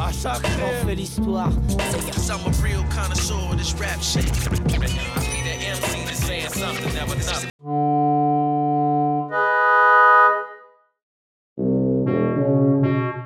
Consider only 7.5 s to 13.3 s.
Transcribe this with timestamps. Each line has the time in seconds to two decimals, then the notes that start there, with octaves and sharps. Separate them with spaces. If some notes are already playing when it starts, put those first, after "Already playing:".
7.62 D3
9.31 G#4 B4 D#5
11.58 C2
12.06 E1 B2
12.36 C#3
12.82 B2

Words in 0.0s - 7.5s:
À chaque rime on fait l'histoire. Cause I'm a real connoisseur of this rap shit. I need an MC that's saying something was nothing.